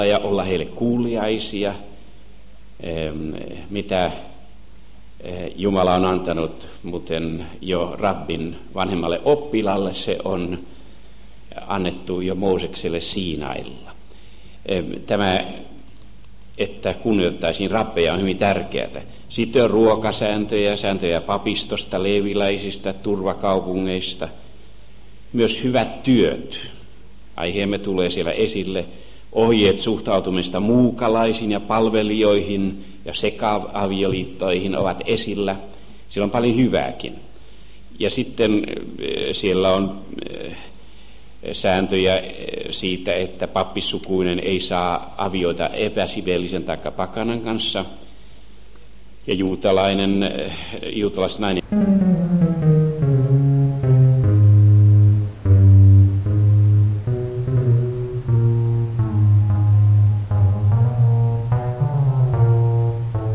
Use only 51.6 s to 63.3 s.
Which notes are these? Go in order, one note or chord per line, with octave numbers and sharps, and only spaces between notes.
G#3
G3
F#3
E3
F3
E3
D#3
C#3
C3
C#3
C3
G#2
G2
G#2
B2
C3
B2
A#2
B2
A#2
A2
G#2
G#2
G#2
G2
G#2
A#2
B2
A#2
B2
D3
C#3
C3
B2
A#2
A2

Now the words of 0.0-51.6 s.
ja olla heille kuuliaisia, mitä eh, Jumala on antanut, muuten jo Rabbin vanhemmalle oppilalle se on annettu jo Moosekselle Siinailla. Tämä, että kunnioittaisiin rabbeja on hyvin tärkeää. Sitten on ruokasääntöjä, sääntöjä papistosta, leviläisistä, turvakaupungeista, myös hyvät työt, Aiheemme tulee siellä esille ohjeet suhtautumista muukalaisiin ja palvelijoihin ja sekaavioliittoihin ovat esillä. Siellä on paljon hyvääkin. Ja sitten eh, siellä on eh, sääntöjä eh, siitä, että pappissukuinen ei saa avioita epäsivellisen tai pakanan kanssa. Ja juutalainen, juutalaisnainen,